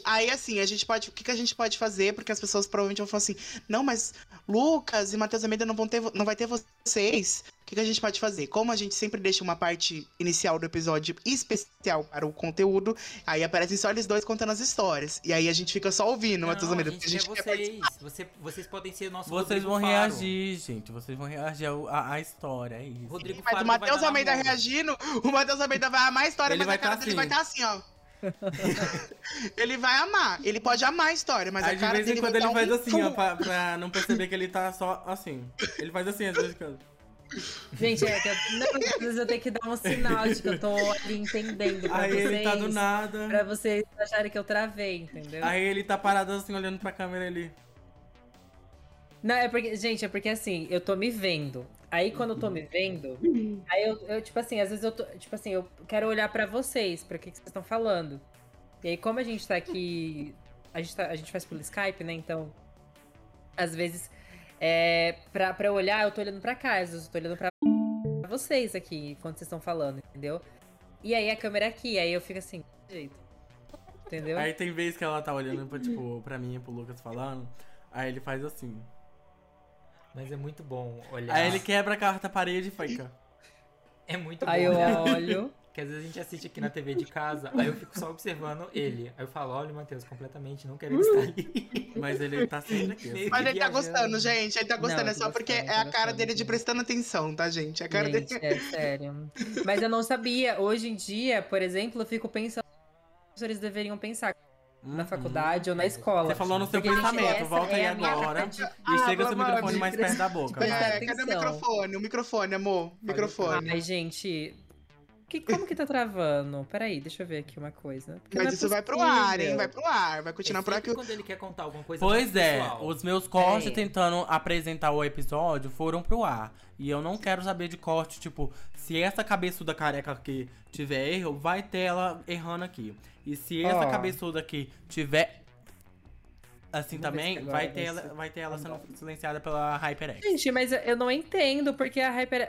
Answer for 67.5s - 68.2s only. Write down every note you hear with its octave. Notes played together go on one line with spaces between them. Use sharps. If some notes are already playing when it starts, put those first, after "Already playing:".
A3 D4
D3